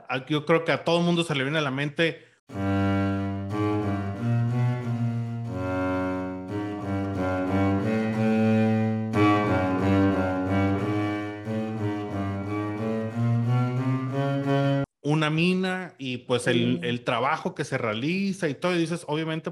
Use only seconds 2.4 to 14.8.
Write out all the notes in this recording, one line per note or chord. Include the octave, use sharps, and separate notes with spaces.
G2
G#2
G2
A#2
B2
A#2
F#2
G#2
G2
F#2
G2
A2
A2
G#2
F#2
G2
F#2
G2
G#2
A2
G#2
G2
G#2
A2
A#2
B2
C3
C#3
C#3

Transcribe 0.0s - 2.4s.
yo creo que a todo mundo se le viene a la mente